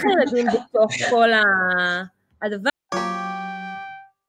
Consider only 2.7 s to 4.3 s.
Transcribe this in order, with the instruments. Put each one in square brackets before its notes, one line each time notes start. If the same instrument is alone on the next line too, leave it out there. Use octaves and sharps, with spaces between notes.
[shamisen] F3 A#3 [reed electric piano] F#3 D6 [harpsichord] G4 C#5 [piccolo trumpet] G5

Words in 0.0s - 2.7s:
הילדים בתוך כל הדבר